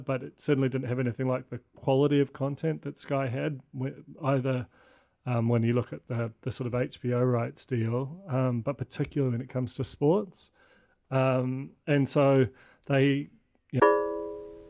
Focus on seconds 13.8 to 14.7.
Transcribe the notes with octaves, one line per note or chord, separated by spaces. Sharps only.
E4 G#4 C5 D5 B5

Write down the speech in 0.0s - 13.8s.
but it certainly didn't have anything like the quality of content that Sky had, either um, when you look at the, the sort of HBO rights deal, um, but particularly when it comes to sports. Um, and so they, you